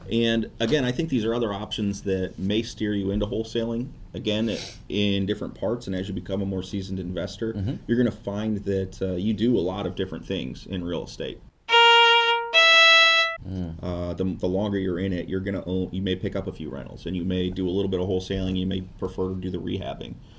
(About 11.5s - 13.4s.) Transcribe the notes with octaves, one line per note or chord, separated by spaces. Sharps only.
A#4
E5